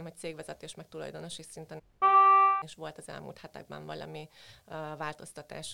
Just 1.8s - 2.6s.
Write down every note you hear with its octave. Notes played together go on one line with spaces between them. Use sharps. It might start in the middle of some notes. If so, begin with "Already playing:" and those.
G4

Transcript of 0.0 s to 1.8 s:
hogy cégvezetés meg tulajdonosi szinten